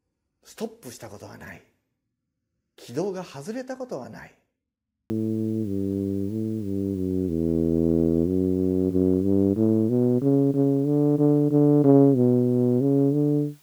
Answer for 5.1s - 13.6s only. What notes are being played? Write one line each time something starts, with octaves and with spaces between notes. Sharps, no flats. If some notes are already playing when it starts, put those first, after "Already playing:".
Already playing: A2
G2
A2
G2
F#2
E2
F#2
F#2
G2
A2
B2
C#3
C#3
D3
D3
D3
C#3
B2
C#3
D3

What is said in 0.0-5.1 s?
ストップしたことはない。軌道が外れたことはない。